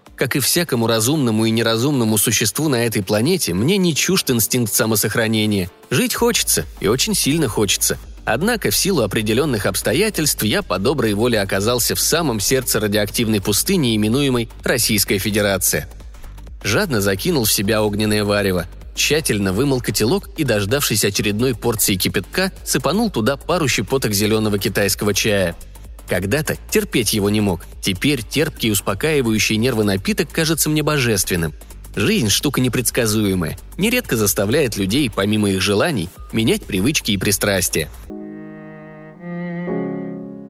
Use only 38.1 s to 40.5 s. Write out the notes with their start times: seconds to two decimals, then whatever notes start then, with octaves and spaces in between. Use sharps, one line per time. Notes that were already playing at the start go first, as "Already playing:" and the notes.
Already playing: G#3 D#4 F#4
38.20 D#3
39.18 F3
39.67 C#3 G#3 C#4 F#4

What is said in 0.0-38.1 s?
Как и всякому разумному и неразумному существу на этой планете, мне не чужд инстинкт самосохранения. Жить хочется, и очень сильно хочется– Однако в силу определенных обстоятельств я по доброй воле оказался в самом сердце радиоактивной пустыни, именуемой Российская Федерация. Жадно закинул в себя огненное варево, тщательно вымыл котелок и, дождавшись очередной порции кипятка, сыпанул туда пару щепоток зеленого китайского чая. Когда-то терпеть его не мог, теперь терпкий успокаивающий нервы напиток кажется мне божественным– Жизнь– штука непредсказуемая, нередко заставляет людей, помимо их желаний, менять привычки и пристрастия.